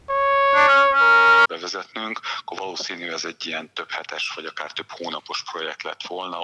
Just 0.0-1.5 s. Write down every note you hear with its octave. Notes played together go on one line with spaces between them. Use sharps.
C#5
D4
C#4
C#4
A#4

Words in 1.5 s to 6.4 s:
bevezetnünk, akkor valószínű ez egy ilyen több hetes vagy akár több hónapos projekt lett volna,